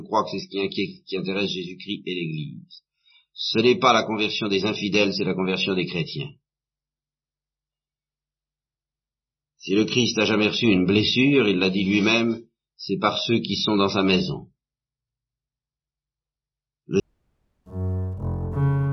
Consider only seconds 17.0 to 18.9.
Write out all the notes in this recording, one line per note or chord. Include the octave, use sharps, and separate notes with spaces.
F#2
F1
C#3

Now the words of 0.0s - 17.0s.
crois que c'est ce qui qui intéresse Jésus-Christ et l'Église, ce n'est pas la conversion des infidèles, c'est la conversion des chrétiens. Si le Christ a jamais reçu une blessure, il l'a dit lui-même, c'est par ceux qui sont dans sa maison. Le